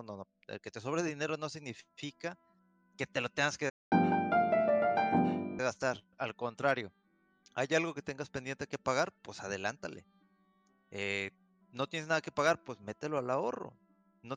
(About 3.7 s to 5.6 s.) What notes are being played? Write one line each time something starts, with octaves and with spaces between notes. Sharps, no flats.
G2 F3 B3 G5
G5
F5
E5
D5
F5
G5
G2 F3 B3 G5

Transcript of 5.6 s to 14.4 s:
gastar. Al contrario, hay algo que tengas pendiente que pagar, pues adelántale. Eh, no tienes nada que pagar, pues mételo al ahorro. No